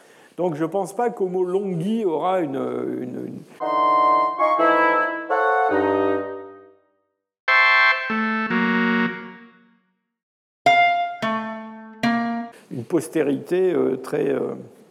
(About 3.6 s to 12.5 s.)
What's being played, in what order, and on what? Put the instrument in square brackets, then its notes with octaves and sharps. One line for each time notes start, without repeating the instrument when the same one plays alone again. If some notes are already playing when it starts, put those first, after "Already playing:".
[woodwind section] D3 E3 D#4 F#5 C6
D#4 F4 D#5 G#5 C6 C#6
E3 F3 A3 D#4 E4
A4 C5 C#5 F5 F#5
G2 D#4
[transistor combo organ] C5 E5 G5 A5 C6 C#6
A3
F#3 A#3
[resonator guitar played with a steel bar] F5
A3
A#3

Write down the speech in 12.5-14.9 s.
une postérité très,